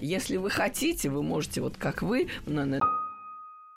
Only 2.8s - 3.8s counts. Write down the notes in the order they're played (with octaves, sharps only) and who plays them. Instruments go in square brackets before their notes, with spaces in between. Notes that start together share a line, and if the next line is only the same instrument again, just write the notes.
[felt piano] D#6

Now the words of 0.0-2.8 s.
Если вы хотите, вы можете, вот как вы, ну,